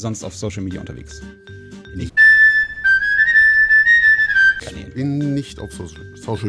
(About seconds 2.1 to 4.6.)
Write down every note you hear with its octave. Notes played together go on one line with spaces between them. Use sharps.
A6
G6
G#6
A6
A#6
A6
A6
A#6
A6
A6
G#6
G6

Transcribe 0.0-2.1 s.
sonst auf Social Media unterwegs? In den